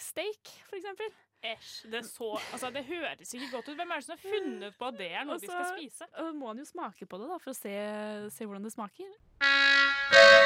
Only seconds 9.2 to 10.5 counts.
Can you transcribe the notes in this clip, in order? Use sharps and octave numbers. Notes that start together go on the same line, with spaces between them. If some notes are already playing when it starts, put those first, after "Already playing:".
C#4
D#4 C#5 E5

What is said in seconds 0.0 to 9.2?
steak, for eksempel. Æsj. Det, så, altså, det høres ikke godt ut. Hvem er det som har funnet på at det er noe Og de skal spise? øh, må han jo smake på det da, for å se, se hvordan det smaker.